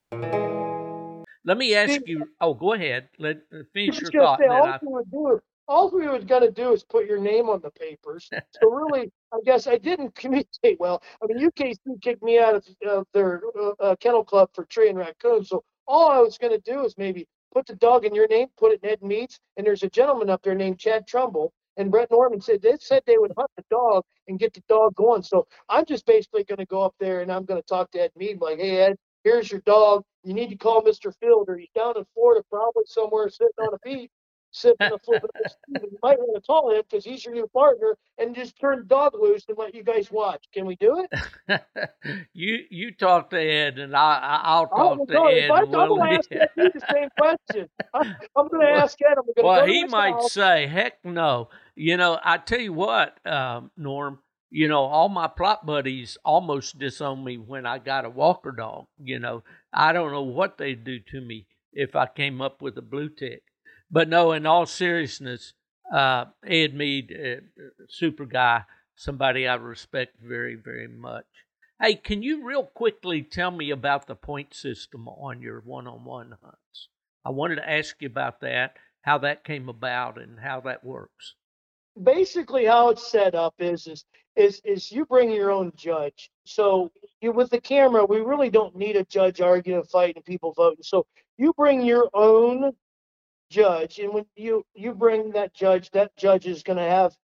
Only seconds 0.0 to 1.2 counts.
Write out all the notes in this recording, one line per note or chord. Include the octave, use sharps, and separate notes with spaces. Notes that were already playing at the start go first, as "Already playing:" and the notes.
A#2
E3
G#3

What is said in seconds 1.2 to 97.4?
Let me ask you. Oh, go ahead. Let uh, finish your thought. say, and then all I, we would do, all we was gonna do is put your name on the papers. so really, I guess I didn't communicate well. I mean, UKC kicked me out of uh, their uh, kennel club for treeing raccoons. So all I was gonna do is maybe put the dog in your name, put it in Ed Mead's, and there's a gentleman up there named Chad Trumbull. And Brett Norman said they said they would hunt the dog and get the dog going. So I'm just basically going to go up there and I'm going to talk to Ed Mead like, hey Ed, here's your dog. You need to call Mr. Fielder. He's down in Florida, probably somewhere sitting on a beach, sipping a flip. You might want to call him because he's your new partner, and just turn dog loose and let you guys watch. Can we do it? you you talk to Ed, and I, I I'll Oh, talk to no, Ed. if I, I'm we'll- going to ask Ed the same question. I'm, I'm going to ask Ed. I'm to well, go he might house. say, "Heck no!" You know, I tell you what, um, Norm. You know, all my Plott buddies almost disowned me when I got a Walker dog. You know, I don't know what they'd do to me if I came up with a blue tick. But no, in all seriousness, uh, Ed Mead, uh, super guy, somebody I respect very, very much. Hey, can you real quickly tell me about the point system on your one-on-one hunts? I wanted to ask you about that, how that came about, and how that works. basically how it's set up is is is is you bring your own judge. So you with the camera, we really don't need a judge arguing, fighting, people voting. So you bring your own judge, and when you you bring that judge, that judge is going to have